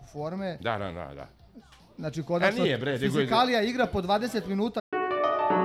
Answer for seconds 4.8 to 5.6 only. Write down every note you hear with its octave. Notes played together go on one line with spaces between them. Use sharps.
F#4
D5
D#5
A5
F#3